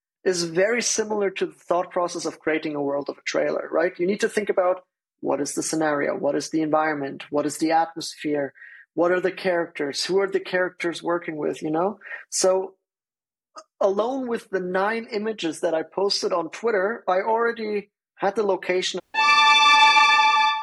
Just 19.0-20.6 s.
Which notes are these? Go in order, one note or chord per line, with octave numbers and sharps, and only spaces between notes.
A5 D6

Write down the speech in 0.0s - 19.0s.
is very similar to the thought process of creating a world of a trailer, right? You need to think about what is the scenario? What is the environment? What is the atmosphere? What are the characters? Who are the characters working with, you know? So alone with the nine images that I posted on Twitter, I already had the location